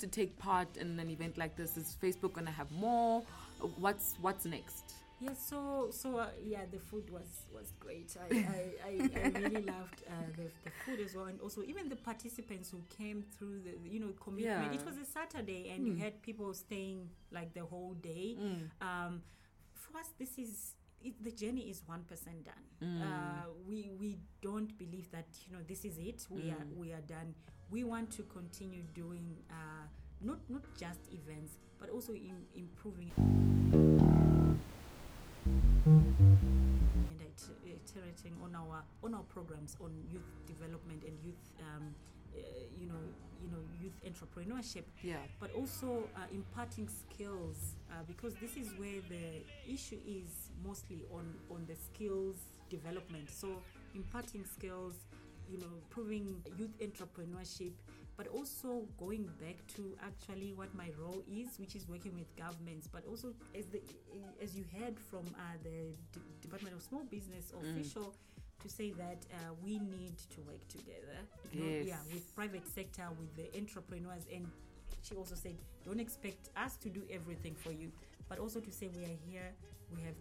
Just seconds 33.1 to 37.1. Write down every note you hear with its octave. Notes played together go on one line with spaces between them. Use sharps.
G1
D#2
D#1
C2
F#1
D#3
C2
G2
C2
A1
A#1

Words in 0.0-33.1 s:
to take part in an event like this, is Facebook going to have more? What's what's next? Yes, so so uh, yeah, the food was was great. I I, I, I really loved uh, the, the food as well, and also even the participants who came through the you know commitment. Yeah. It was a Saturday, and you had people staying like the whole day. Um, for us, this is. It, the journey is one percent done. Uh, we we don't believe that you know this is it. We are we are done. We want to continue doing uh, not not just events, but also in, improving